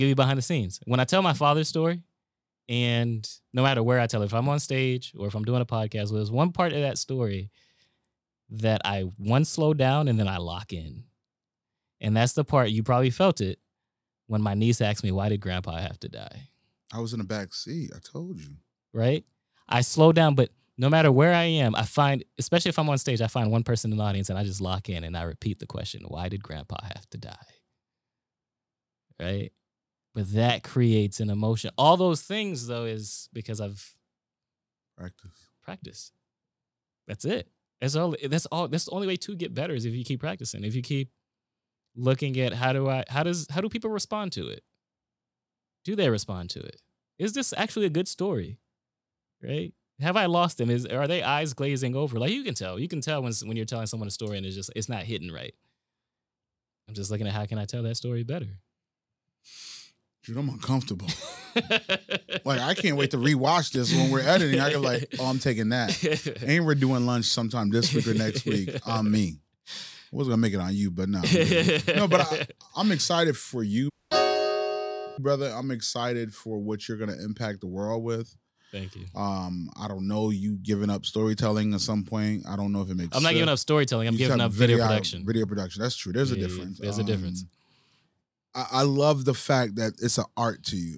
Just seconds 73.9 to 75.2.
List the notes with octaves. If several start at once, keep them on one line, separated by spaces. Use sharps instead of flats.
D#4 F#4 G#4 C#5